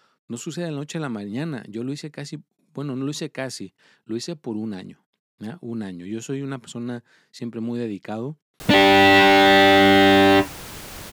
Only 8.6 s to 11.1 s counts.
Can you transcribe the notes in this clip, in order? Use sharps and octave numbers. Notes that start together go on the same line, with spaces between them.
D4 G4